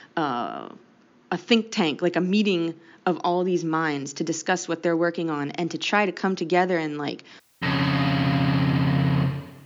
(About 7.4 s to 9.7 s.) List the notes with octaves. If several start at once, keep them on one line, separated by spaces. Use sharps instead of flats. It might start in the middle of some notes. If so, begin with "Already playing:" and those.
F2 C#3